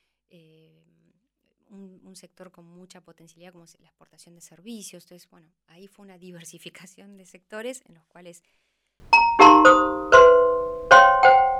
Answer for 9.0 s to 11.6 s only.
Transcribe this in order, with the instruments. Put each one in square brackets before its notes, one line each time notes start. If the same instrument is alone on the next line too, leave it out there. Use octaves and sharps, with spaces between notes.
[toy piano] A#5
D#4 G4 A#4 F5 A#5 C6
C5 D#6
B4 C5 E5 C6
C5 C#5 F5 G5 C6
C5 F#5 G5